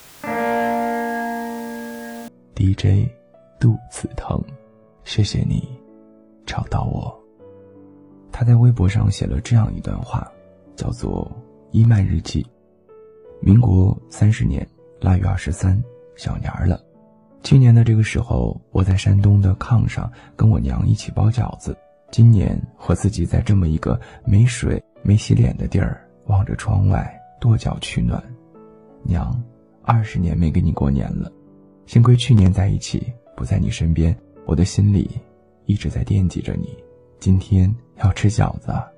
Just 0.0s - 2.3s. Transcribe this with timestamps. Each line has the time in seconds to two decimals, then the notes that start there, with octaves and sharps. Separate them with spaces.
0.24 A#3 D4